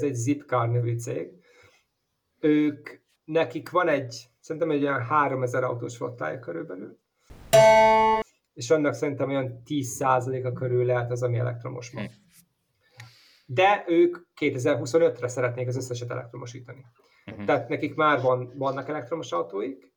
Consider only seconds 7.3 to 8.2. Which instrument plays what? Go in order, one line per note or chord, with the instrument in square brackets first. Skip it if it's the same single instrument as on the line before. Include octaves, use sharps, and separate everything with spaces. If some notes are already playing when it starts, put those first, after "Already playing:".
[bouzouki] A3